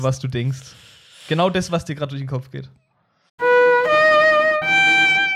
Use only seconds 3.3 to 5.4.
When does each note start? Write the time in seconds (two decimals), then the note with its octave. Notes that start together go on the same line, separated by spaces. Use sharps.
3.42 B4
3.88 D#5
4.65 G5